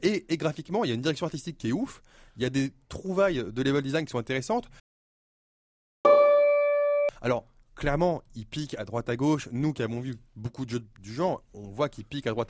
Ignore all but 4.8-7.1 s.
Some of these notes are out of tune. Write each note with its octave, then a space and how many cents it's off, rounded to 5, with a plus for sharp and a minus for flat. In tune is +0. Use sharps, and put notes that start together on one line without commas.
D5 -20